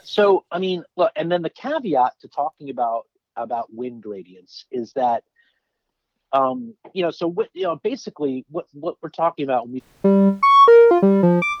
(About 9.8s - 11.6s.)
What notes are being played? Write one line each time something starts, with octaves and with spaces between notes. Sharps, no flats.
G3
C#6
A#4
F4
G3
F3
D6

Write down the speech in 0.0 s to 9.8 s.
So I mean, look, and then the caveat to talking about about wind gradients is that, um, you know, so what you know, basically what what we're talking about when we